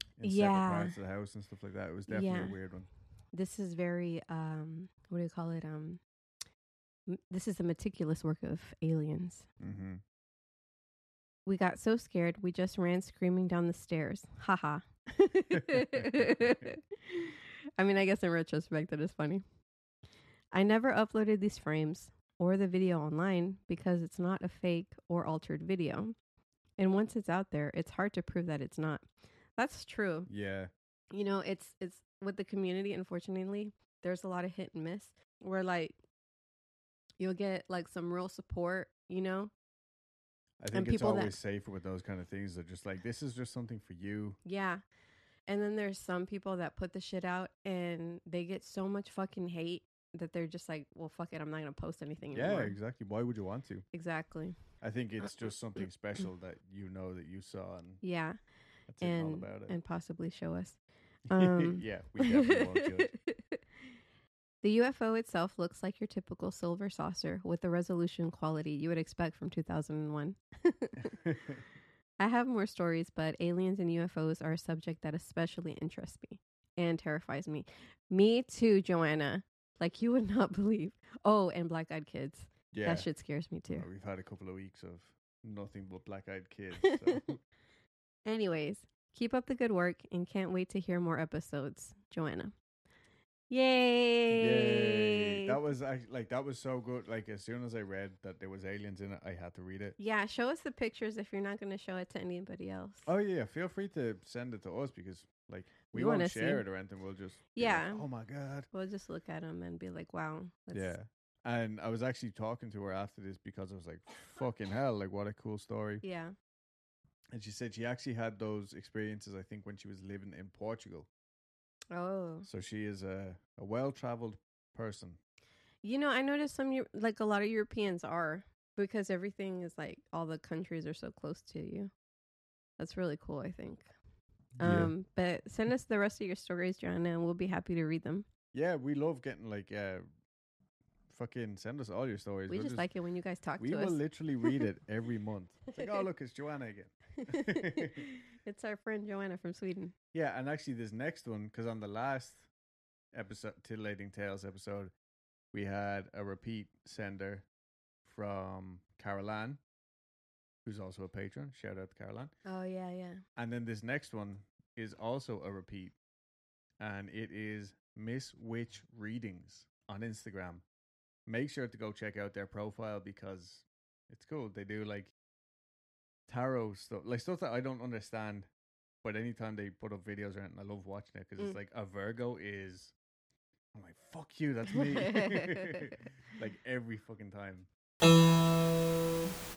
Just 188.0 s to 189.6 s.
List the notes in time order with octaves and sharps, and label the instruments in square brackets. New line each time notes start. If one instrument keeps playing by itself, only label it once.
[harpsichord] E3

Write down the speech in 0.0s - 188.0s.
in Yeah. separate parts of the house and stuff like that. It was definitely Yeah. a weird one. This is very um what do you call it? Um m- this is a meticulous work of aliens. Mm-hmm. We got so scared we just ran screaming down the stairs. Haha. I mean, I guess in retrospect that is funny. I never uploaded these frames or the video online because it's not a fake or altered video. And once it's out there, it's hard to prove that it's not. That's true. Yeah. You know, it's it's with the community unfortunately, there's a lot of hit and miss where like you'll get like some real support, you know? I think it's people that- always safer with those kind of things. They're just like, this is just something for you. Yeah. And then there's some people that put the shit out and they get so much fucking hate that they're just like, well, fuck it, I'm not gonna post anything Yeah, anymore. exactly. Why would you want to? Exactly. I think it's just something special that you know that you saw, and Yeah. And about it. and possibly show us. Um, yeah, we definitely won't judge. the UFO itself looks like your typical silver saucer with the resolution quality you would expect from 2001. I have more stories, but aliens and UFOs are a subject that especially interests me and terrifies me. Me too, Joanna. Like you would not believe. Oh, and black eyed kids. yeah, That shit scares me too. We've had a couple of weeks of nothing but black-eyed kids. So. Anyways, keep up the good work and can't wait to hear more episodes. Joanna. Yay! Yay! That was act- like that was so good. Like as soon as I read that there was aliens in it, I had to read it. yeah, show us the pictures if you're not going to show it to anybody else. Oh yeah, feel free to send it to us because like we We won't share see. it or anything. We'll just Yeah. like, oh my god. We'll just look at them and be like, wow. Yeah. And I was actually talking to her after this because I was like, fucking hell, like what a cool story. Yeah. And she said she actually had those experiences, I think, when she was living in Portugal. Oh. So she is a, a well traveled person. You know, I noticed some, like a lot of Europeans are because everything is like all the countries are so close to you. That's really cool, I think. Um, but send us the rest of your stories, Joanna, and we'll be happy to read them. yeah, we love getting like, uh, fucking send us all your stories. We We'll just like it when you guys talk we to us. We will literally read it every month. It's like, oh, look, it's Joanna again. it's our friend Joanna from Sweden. Yeah, and actually, this next one, because on the last episode, Titillating Tales episode, we had a repeat sender from Caroline, who's also a patron. Shout out to Caroline. Oh yeah, yeah. And then this next one is also a repeat, and it is Miss Witch Readings on Instagram. Make sure to go check out their profile because it's cool. They do like tarot stuff, like stuff that I don't understand. But anytime they put up videos or anything, I love watching it because Mm. it's like a Virgo is. I'm like, fuck you, that's me. like every fucking time.